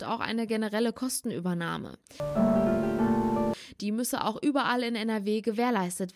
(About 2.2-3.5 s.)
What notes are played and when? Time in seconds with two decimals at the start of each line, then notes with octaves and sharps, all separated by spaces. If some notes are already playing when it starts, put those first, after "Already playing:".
Already playing: D3 D5
2.35 A2 G3 A#3 E5
2.56 G4
2.66 F4
2.83 G4
2.98 A#2 A3 A4
3.36 D5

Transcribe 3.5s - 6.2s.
Die müsse auch überall in NRW gewährleistet